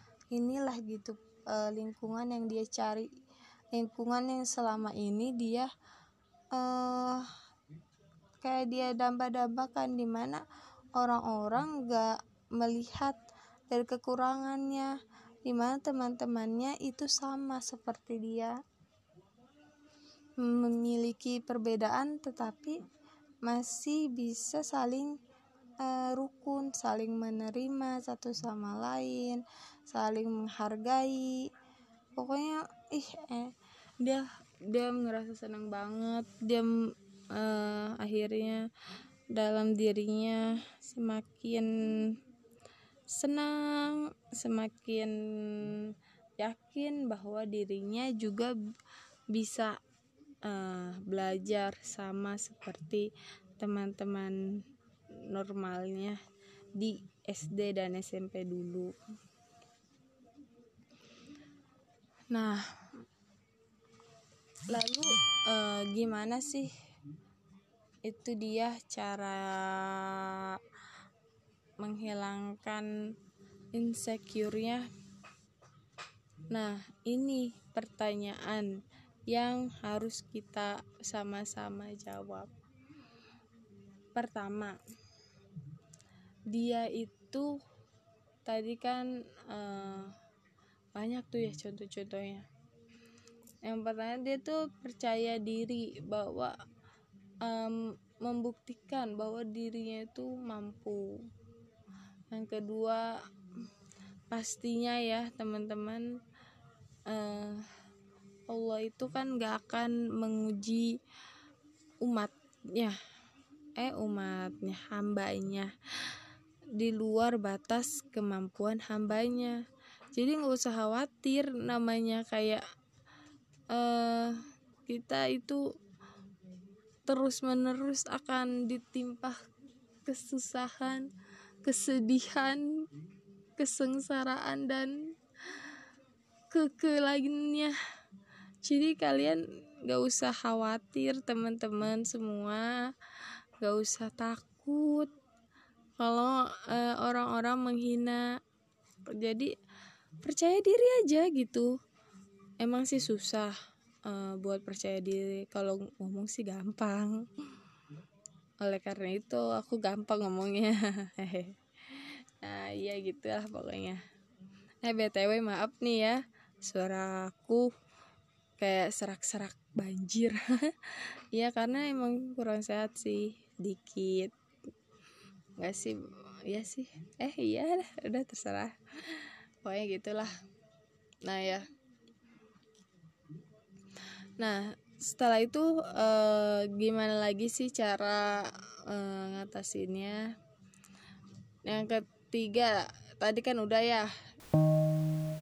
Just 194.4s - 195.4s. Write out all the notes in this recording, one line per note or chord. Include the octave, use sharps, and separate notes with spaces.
D#3